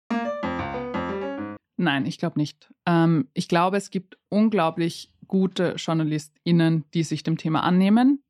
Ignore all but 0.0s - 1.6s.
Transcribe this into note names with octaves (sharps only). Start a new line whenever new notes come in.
A#3
D5
F2
C#2
B3
F2
G3
C#4
G#2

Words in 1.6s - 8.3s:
Nein, ich glaube nicht. Ähm, ich glaube, es gibt unglaublich gute JournalistInnen, die sich dem Thema annehmen.